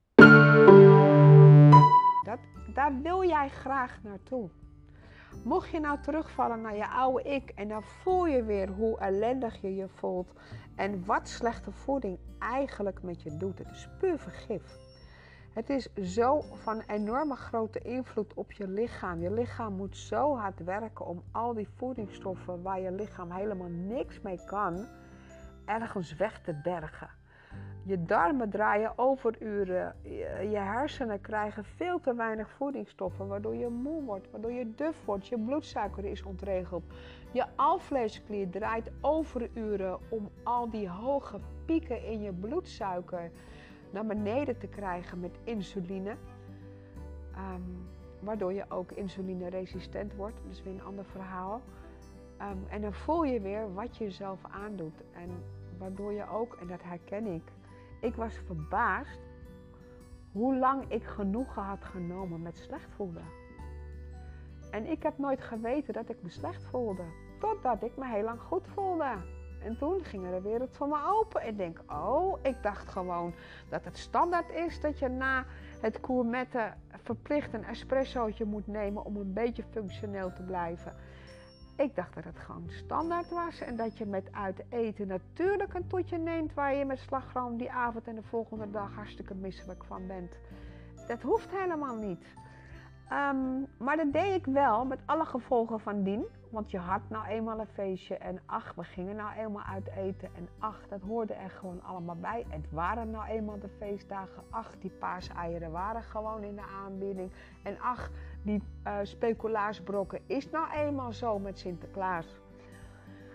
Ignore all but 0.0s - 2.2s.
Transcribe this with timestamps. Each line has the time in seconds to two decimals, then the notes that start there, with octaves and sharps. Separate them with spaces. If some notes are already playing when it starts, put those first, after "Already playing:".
0.19 D3 A3 F6
0.67 G3
1.72 B5